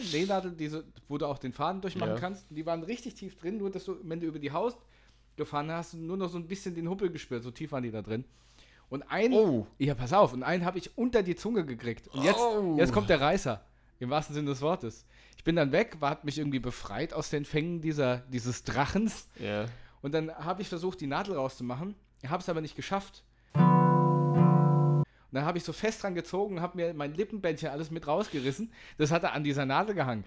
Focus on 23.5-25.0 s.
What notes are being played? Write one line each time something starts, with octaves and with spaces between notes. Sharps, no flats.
D3 F3 B3
D3 F3 B3